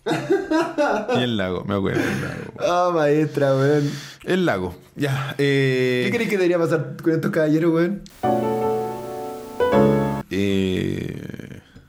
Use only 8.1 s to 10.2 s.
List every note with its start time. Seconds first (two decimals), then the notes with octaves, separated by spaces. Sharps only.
8.23 B2 A3 C#4 F4 D5 F#5
8.43 A4
8.61 A4
9.60 B4
9.72 C#2 C#3 G#3 D4 F4 A4 C#5